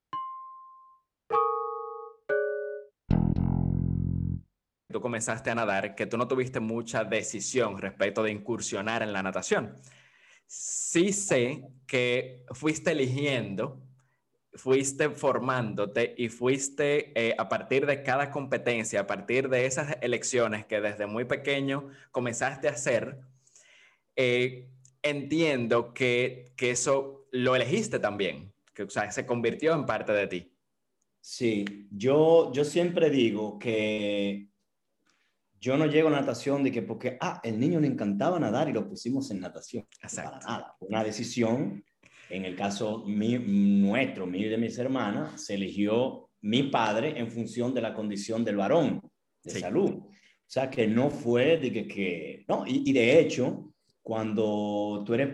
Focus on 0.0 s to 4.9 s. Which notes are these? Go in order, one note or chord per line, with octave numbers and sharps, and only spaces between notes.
C6
A4 A#4 G#5 C#6 D#6
G#4 C#5 D5 F#6
E1
F1